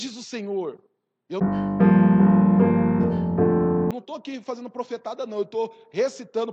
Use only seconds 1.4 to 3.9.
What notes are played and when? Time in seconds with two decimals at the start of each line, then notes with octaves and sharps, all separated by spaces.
1.41 G1
1.79 G2 F3 A#3
2.19 G1
2.59 G2 F3 A#3
2.98 F1
3.38 F2 D3 F3 A3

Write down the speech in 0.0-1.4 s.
diz o Senhor. Eu